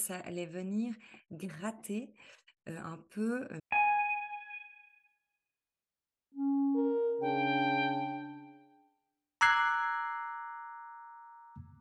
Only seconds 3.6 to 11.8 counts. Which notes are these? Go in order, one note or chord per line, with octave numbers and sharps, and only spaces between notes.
G#5
C#4
A#4
C#3 D4 G5
A#5 D6 E6 F#6 G#6 C7